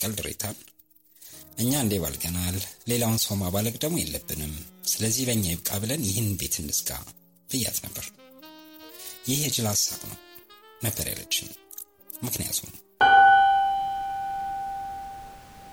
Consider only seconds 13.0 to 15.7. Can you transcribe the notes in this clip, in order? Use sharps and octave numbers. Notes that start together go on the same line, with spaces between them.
G5 F#6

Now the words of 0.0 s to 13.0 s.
ቀልድ ሬታን እኛ እንዴ ባልገናል፣ ሌላውን ሰው ማባለግ ደግሞ የለብንም። ስለዚህ በእኛ ይብቃ ብለን ይህን ቤት እንዝጋ ብያት ነበር። ይህ የጅል ሀሳብ ነው ነበር ያለችኝ። ምክንያቱም